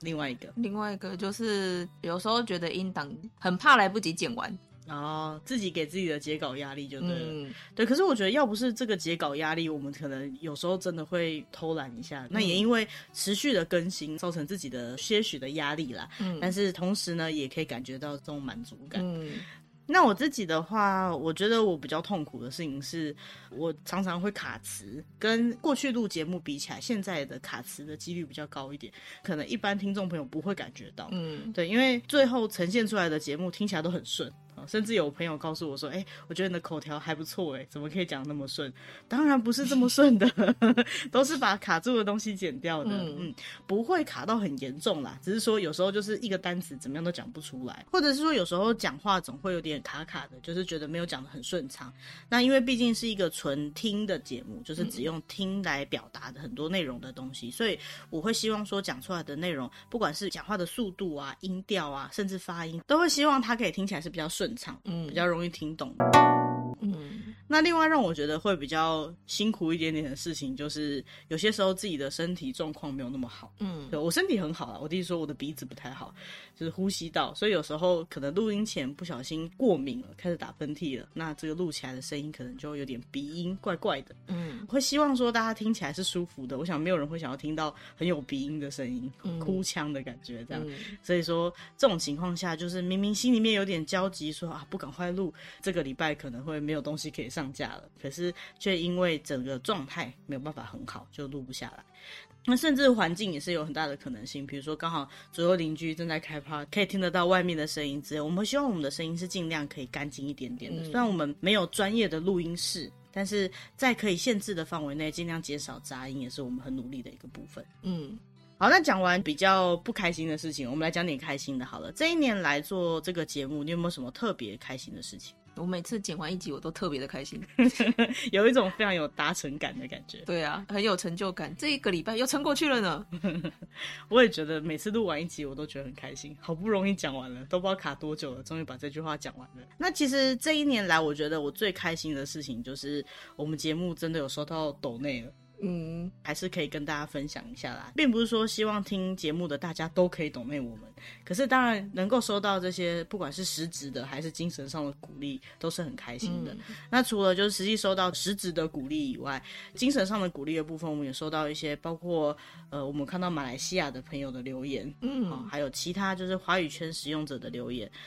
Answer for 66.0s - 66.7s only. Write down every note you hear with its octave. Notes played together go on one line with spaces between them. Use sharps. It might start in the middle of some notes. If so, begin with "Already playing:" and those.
Already playing: B2 F#3 A#3 E4
D4 F#4